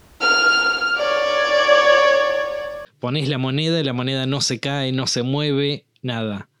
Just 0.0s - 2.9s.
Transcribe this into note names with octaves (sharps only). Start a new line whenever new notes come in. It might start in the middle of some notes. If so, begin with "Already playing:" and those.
F6
C#5 D5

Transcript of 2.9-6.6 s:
Ponés la moneda y la moneda no se cae, no se mueve, nada.